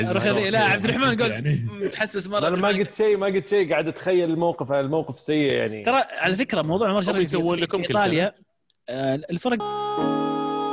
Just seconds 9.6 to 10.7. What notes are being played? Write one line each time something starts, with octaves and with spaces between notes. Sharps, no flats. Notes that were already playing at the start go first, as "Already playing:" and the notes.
Already playing: C#2 G#4
D#3 A#3 C#4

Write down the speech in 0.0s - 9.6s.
عزيز. لا عبد الرحمن قال يعني. متحسس مرة أنا ما قلت شيء ما قلت شيء. قاعد أتخيل الموقف الموقف سيء يعني. ترى على فكرة موضوع عمر شرف يسوون لكم كل إيطاليا آه، الفرق